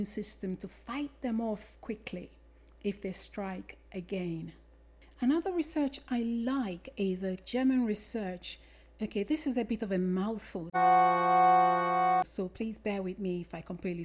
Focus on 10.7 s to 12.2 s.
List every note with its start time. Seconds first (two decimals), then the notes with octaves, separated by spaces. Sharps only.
10.74 F3 F#4 F#5